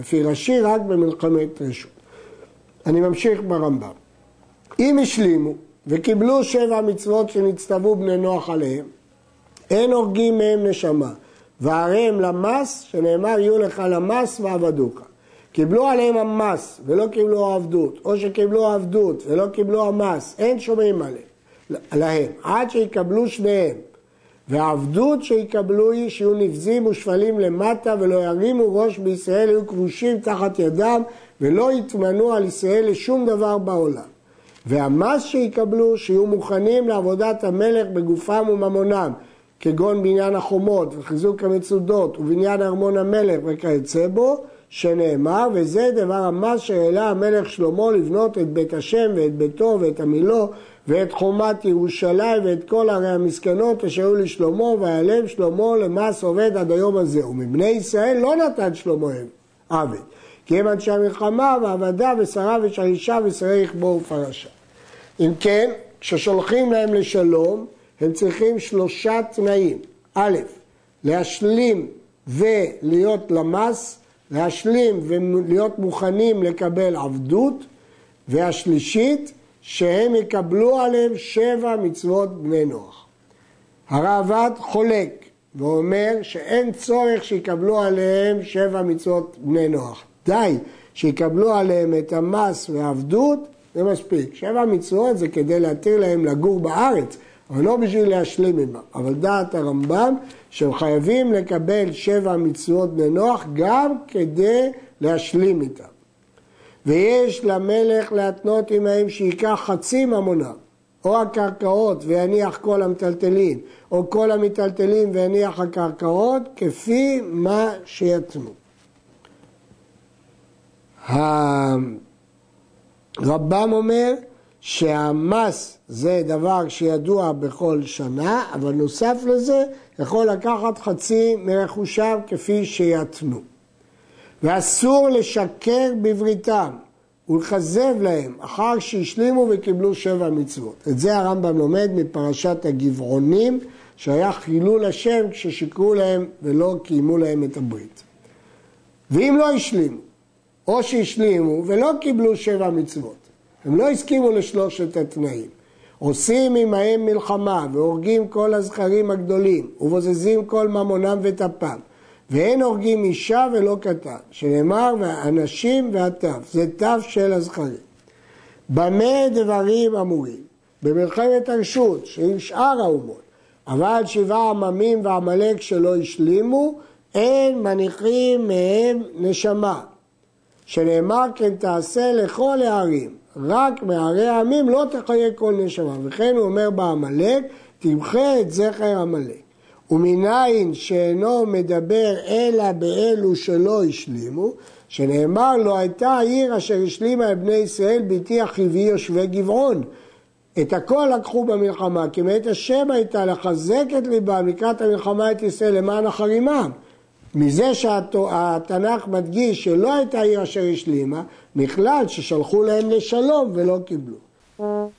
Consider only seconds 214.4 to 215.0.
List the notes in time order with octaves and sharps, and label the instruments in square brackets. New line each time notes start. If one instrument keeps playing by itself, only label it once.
[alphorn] G#3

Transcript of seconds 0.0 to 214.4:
לפי רש"י רק במלחמת רשות. אני ממשיך ברמב"ם. אם השלימו וקיבלו שבע מצוות שנצטוו בני נוח עליהם, אין הורגים מהם נשמה, והרי הם למס, שנאמר יהיו לך למס ועבדוך. קיבלו עליהם המס ולא קיבלו עבדות, או שקיבלו עבדות ולא קיבלו המס, אין שומעים עליהם, להם, עד שיקבלו שניהם. והעבדות שיקבלו היא שיהיו נבזים ושפלים למטה ולא ירימו ראש בישראל, יהיו כבושים תחת ידם ולא יתמנו על ישראל לשום דבר בעולם. והמס שיקבלו שיהיו מוכנים לעבודת המלך בגופם וממונם, כגון בניין החומות וחיזוק המצודות ובניין ארמון המלך וכיוצא בו, שנאמר, וזה דבר המס שהעלה המלך שלמה לבנות את בית השם ואת ביתו ואת המילו ואת חומת ירושלים ואת כל ערי המסכנות אשר היו לשלמה ויעלם שלמה למס עובד עד היום הזה. ומבני ישראל לא נתן שלמה עבד כי הם אנשי המלחמה ועבדה ושרה ושרישה ושרי יכבו ופרשה. אם כן כששולחים להם לשלום הם צריכים שלושה תנאים. א', להשלים ולהיות למס להשלים ולהיות מוכנים לקבל עבדות, והשלישית, שהם יקבלו עליהם שבע מצוות בני נוח. הרעב"ד חולק ואומר שאין צורך שיקבלו עליהם שבע מצוות בני נוח. די שיקבלו עליהם את המס והעבדות, זה מספיק. שבע מצוות זה כדי להתיר להם לגור בארץ, אבל לא בשביל להשלים עמם. אבל דעת הרמב"ם שהם חייבים לקבל שבע מצוות בני נוח גם כדי להשלים איתם. ויש למלך להתנות עמהם שייקח חצי ממונם, או הקרקעות ויניח כל המטלטלים, או כל המטלטלים ויניח הקרקעות, כפי מה שיתנו. הרמב"ם אומר שהמס זה דבר שידוע בכל שנה, אבל נוסף לזה יכול לקחת חצי מרכושם כפי שיתנו. ואסור לשקר בבריתם ולכזב להם אחר שהשלימו וקיבלו שבע מצוות. את זה הרמב"ם לומד מפרשת הגבעונים, שהיה חילול השם כששיקרו להם ולא קיימו להם את הברית. ואם לא השלימו, או שהשלימו ולא קיבלו שבע מצוות, הם לא הסכימו לשלושת התנאים. עושים עמהם מלחמה והורגים כל הזכרים הגדולים ובוזזים כל ממונם וטפם ואין הורגים אישה ולא קטן, שנאמר והאנשים והטף, זה טף של הזכרים. במה דברים אמורים? במלחמת הרשות, שעם שאר האומות, אבל שבעה עממים ועמלק שלא השלימו, אין מניחים מהם נשמה, שנאמר כן תעשה לכל הערים, רק מערי העמים לא תחיה כל נשמה. וכן הוא אומר בעמלק, תמחה את זכר עמלק. ומניין שאינו מדבר אלא באלו שלא השלימו, שנאמר לו הייתה העיר אשר השלימה את בני ישראל ביתי אחיבי יושבי גבעון. את הכל לקחו במלחמה, כי מאת השם הייתה לחזק את ליבם לקראת המלחמה את ישראל למען החרימם. מזה שהתנ"ך מדגיש שלא הייתה עיר אשר השלימה, בכלל ששלחו להם לשלום ולא קיבלו.